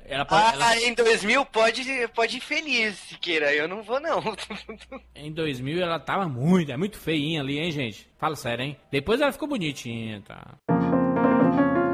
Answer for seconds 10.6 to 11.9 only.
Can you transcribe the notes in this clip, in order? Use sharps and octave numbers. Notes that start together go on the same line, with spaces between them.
F2 C#3 F3 A#3
C4
A#3
C4
A#3
F2 C#3 F3 C4
C#4
F4